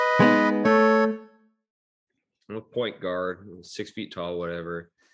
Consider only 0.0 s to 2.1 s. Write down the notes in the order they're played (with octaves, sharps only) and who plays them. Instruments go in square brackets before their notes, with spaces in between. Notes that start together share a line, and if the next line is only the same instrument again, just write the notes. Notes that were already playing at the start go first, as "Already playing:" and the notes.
Already playing: [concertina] B4 D#5
[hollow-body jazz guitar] G#3 B3 D#4
[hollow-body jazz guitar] A3 [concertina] A4 C#5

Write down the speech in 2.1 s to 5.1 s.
I'm a point guard, six feet tall, whatever.